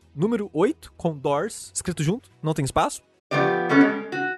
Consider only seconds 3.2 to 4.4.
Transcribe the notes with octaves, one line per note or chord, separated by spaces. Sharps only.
F3 A3 B3 G4 D5
G3 B3 C#4 A4
G#3
F#4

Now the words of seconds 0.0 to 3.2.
número 8 com Doors escrito junto, não tem espaço.